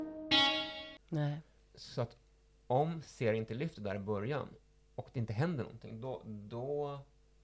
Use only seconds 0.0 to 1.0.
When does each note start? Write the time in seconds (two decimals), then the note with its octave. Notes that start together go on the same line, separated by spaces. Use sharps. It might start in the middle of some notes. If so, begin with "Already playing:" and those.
Already playing: D#4
0.32 C#4 D#4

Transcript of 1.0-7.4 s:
Nej. Så att om serien inte lyfter där i början och det inte händer någonting, då, då